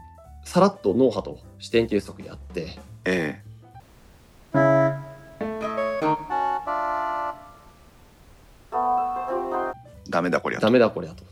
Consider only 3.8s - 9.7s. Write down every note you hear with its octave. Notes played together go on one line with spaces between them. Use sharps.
C#3 E4
A3
A2 D#5 E5
C#5
D3 D#3 A3 A#4
C#4 F#4 F#5 A5
D4 F4 D5 E5
A3 B3
E6
C5
C4 F4 G4
D#4 F#5 G5 C6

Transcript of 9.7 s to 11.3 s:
ダメだこりゃダメだこりゃと。